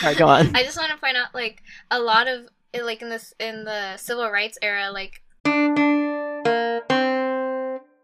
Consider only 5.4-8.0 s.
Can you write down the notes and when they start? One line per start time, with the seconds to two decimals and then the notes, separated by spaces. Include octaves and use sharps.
5.45 D4
5.76 D4
6.45 A#3
6.90 C4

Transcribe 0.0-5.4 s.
Sorry, go on. I just want to point out, like, a lot of like in this in the civil rights era, like